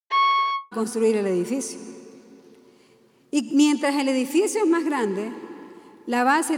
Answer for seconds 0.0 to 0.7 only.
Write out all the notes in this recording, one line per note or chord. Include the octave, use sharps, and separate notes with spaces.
C#6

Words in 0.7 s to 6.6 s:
construir el edificio. Y mientras el edificio es más grande, la base